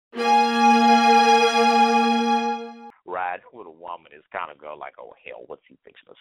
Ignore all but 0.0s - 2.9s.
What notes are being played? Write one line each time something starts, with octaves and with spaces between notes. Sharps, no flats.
A#3 G#5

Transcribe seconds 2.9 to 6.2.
riding with a woman is kind of go like, oh hell, what's he fixing to